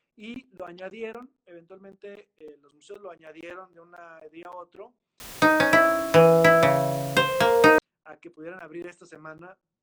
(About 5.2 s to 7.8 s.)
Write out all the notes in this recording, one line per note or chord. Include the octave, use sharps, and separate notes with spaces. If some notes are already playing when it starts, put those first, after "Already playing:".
D#4
C#4
E4
E3
E4
C#3
C5
A#3
D#4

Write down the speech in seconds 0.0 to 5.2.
y lo añadieron, eventualmente eh, los museos lo añadieron de un día a otro